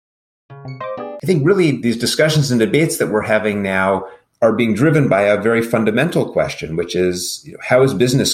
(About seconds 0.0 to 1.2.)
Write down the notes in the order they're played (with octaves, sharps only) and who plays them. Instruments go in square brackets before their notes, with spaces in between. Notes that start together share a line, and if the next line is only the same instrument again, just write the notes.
[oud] C#3
[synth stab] C3 C#7
[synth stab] C5 D6 [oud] D#5
[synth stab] B3 G4 G#4 [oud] D4